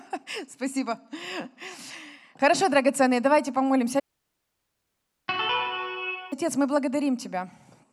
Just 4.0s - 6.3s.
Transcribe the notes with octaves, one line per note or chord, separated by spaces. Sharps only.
F#4
A4
B4
F#4